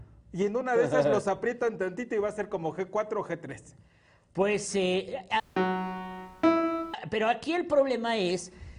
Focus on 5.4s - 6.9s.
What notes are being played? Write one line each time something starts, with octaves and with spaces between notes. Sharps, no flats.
F#3
E4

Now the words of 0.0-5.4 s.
Y en una de esas los aprietan tantito y va a ser como G4 o G3. Pues, eh,